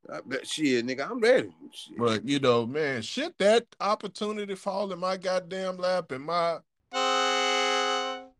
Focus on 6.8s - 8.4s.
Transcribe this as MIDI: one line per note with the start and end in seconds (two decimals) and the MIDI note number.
6.94 8.26 60
6.94 8.26 68
6.94 8.26 78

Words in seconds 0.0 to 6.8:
I bet shit, nigga, I'm ready. Shit. But you know, man, shit, that opportunity fall in my goddamn lap, and my,